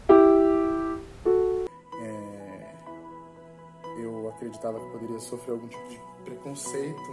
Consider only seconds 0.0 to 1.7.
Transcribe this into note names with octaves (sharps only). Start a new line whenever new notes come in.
E4 G4
F#4 A4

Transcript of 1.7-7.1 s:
é, eu acreditava que poderia sofrer algum tipo de preconceito